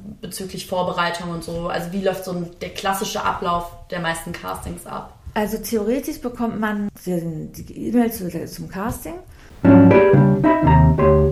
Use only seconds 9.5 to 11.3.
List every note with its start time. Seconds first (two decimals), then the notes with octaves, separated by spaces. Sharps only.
9.65 G#2 F3 F#3 C#4 D4
9.91 G4 G#4 B4 D5
10.13 C#3 G3 D4
10.44 D#4 D#5 E5 B5
10.63 D#2 C3 A#5
10.98 D2 G4 C#5 C6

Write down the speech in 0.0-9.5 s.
bezüglich Vorbereitung und so? Also wie läuft so ein, der klassische Ablauf der meisten Castings ab? Also theoretisch bekommt man die E-Mail zum Casting